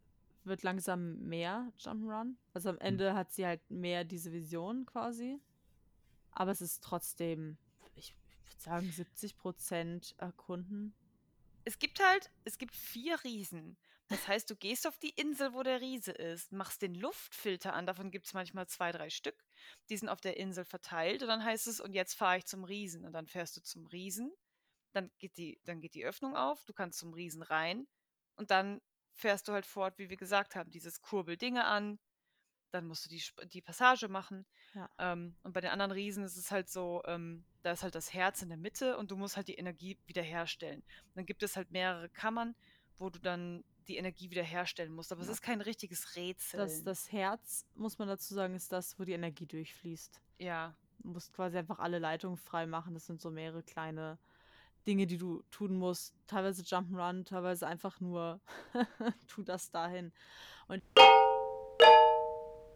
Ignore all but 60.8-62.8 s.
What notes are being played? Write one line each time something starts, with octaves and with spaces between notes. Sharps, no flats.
A4 C5 G5 A#5
A#4 D#5 A5